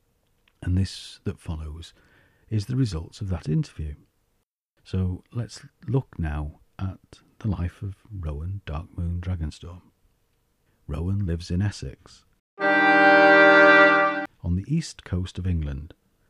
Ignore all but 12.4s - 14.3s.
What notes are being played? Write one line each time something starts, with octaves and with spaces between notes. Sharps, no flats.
D#3 G3 D4 G4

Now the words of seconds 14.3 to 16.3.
on the east coast of England,